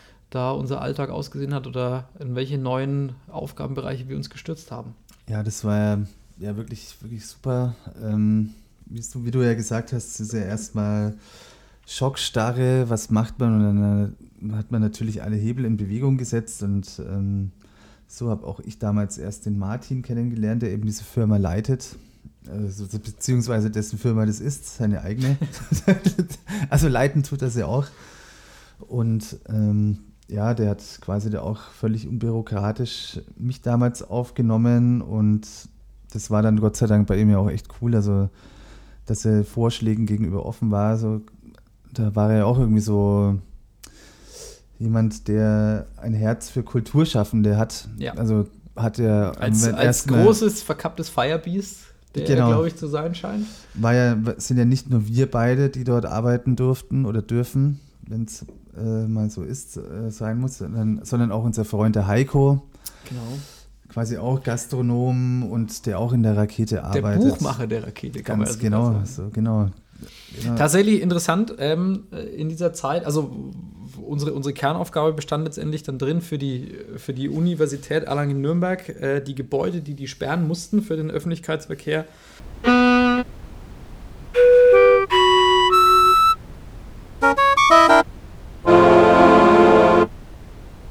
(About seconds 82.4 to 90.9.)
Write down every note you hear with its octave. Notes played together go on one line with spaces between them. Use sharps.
B3
B4
G4
F#4 B5
E6
C#4 A#4
C#5
C#6 D6
E4 D#5 E5
D4 E4 A#4 G5
F2 A2 F3 G#3 A3 F4